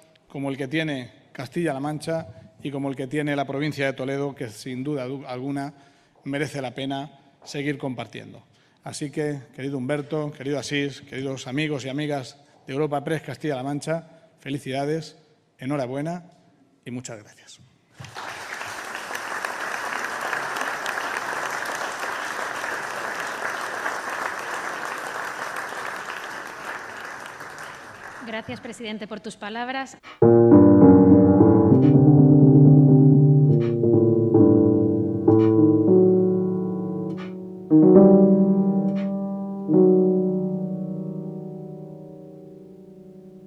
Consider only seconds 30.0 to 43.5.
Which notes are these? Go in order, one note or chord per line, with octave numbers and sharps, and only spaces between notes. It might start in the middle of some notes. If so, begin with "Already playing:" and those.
A#2
G2
F#2
G2
A2
C3
D3
C3
D3
C3
D3
C3
D3
C3
D3
C3
D3
C3
A#2
A#2
A2
A2
G2
A2
D#3
F#3
D#3
F#3
G3
D#3
F#3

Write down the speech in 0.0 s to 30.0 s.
como el que tiene Castilla-La Mancha y como el que tiene la provincia de Toledo, que sin duda alguna merece la pena seguir compartiendo. Así que, querido Humberto, querido Asís, queridos amigos y amigas de Europa Press Castilla-La Mancha, felicidades, enhorabuena y muchas gracias. Gracias, presidente, por tus palabras.